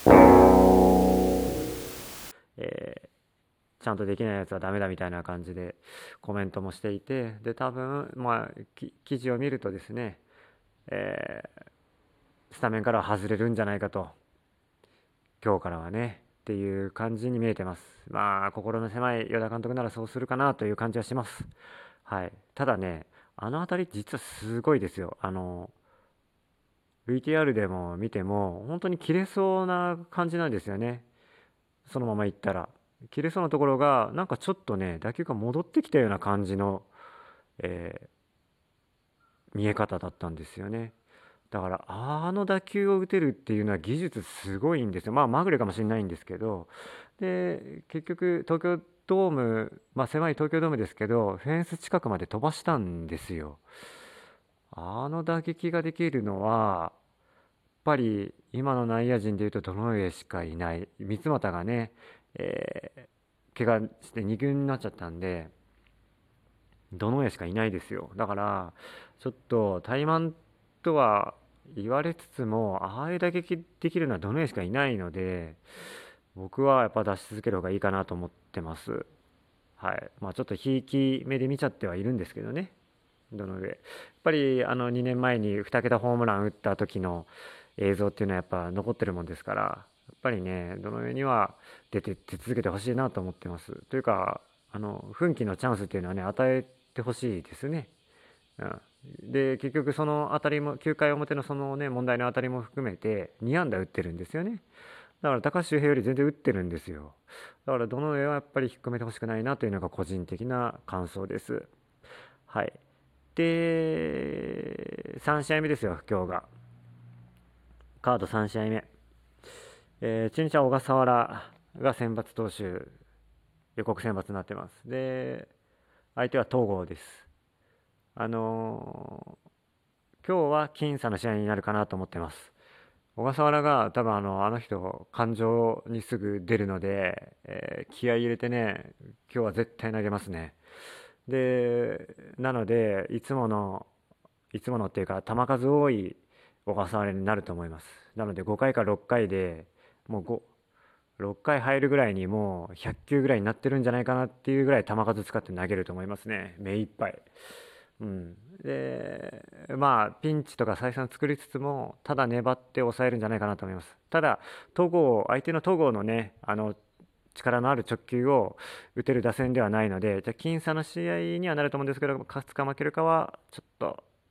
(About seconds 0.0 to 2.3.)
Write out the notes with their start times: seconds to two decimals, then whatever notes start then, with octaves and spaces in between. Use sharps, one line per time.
0.07 B1 F#2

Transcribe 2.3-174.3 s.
えーちゃんとできないやつはダメだみたいな感じでコメントもしていて、で、多分、まあ、記事を見るとですね、えー、スタメンからは外れるんじゃないかと、今日からはね、っていう感じに見えてます。まあ、心の狭い与田監督ならそうするかなという感じはします。はい。ただね、あの辺り実はすごいですよ。あの、VTR でも見ても、本当に切れそうな感じなんですよね。そのまま行ったら。切れそうなところが、なんかちょっとね、打球が戻ってきたような感じの、えー、見え方だったんですよね。だから、あの打球を打てるっていうのは技術すごいんですよ。まあ、まぐれかもしれないんですけど、で、結局、東京ドーム、まあ、狭い東京ドームですけど、フェンス近くまで飛ばしたんですよ。あの打撃ができるのは、やっぱり今の内野陣でいうと、どの上しかいない。三俣がね、えー、怪我して2軍になっちゃったんで、どの上しかいないですよ。だから、ちょっと、怠慢とは言われつつも、ああいう打撃できるのはどの上しかいないので、僕はやっぱ出し続ける方がいいかなと思ってます。はい。まあちょっとひいき目で見ちゃってはいるんですけどね。どの上。やっ ぱりあの2年前に2桁ホームラン打った時の 映像っていうのはやっぱ残ってるもんですから、やっぱりね、どの上には出て出続けてほしいなと思ってます。というか、あの、奮起のチャンスっていうのはね、与えてほしいですね。うん。で、結局その当たりも、9回表のそのね、問題の当たりも含めて2安打打ってるんですよね。だから高橋周平より全然打ってるんですよ。だからどの上はやっぱり引っ込めてほしくないなというのが個人的な感想です。はい。で、3試合目ですよ、今日が。カード3試合目。えー、中日は小笠原が選抜投手、予告選抜になってます。で、相手は東郷です。あのー、今日は僅差の試合になるかなと思ってます。小笠原が多分あの、あの人、感情にすぐ出るので、えー、気合い入れてね、今日は絶対投げますね。で、なので、いつもの、いつものっていうか、球数多い小笠原になると思います。なので、5回か6回で、もう5、6回入るぐらいにもう100球ぐらいになってるんじゃないかなっていうぐらい球数使って投げると思いますね。目いっぱい。うん、で、まあ、ピンチとか再三作りつつも、ただ粘って抑えるんじゃないかなと思います。ただ、戸郷、相手の戸郷のね、あの、力のある直球を打てる打線ではないので、じゃ、僅差の試合にはなると思うんですけど、勝つか負けるかは、ちょっと、